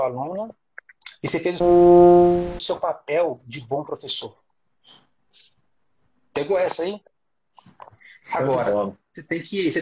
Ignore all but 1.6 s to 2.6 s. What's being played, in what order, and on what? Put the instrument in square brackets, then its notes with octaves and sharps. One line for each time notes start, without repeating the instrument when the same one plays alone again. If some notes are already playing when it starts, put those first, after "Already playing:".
Already playing: [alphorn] F3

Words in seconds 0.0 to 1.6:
aluna e você fez